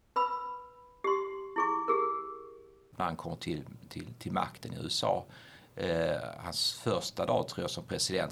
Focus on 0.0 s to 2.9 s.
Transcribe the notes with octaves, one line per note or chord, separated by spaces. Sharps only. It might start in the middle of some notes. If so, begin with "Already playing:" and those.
B4 B5 E6
G4 C6
E4 G#4 C#6
G4 G#4 A#4